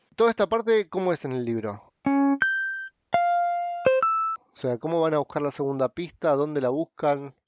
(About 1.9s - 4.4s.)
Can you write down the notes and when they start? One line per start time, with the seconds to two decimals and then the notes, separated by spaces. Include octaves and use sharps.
2.06 C#4
2.42 G6
3.14 F5
3.86 C5
4.03 E6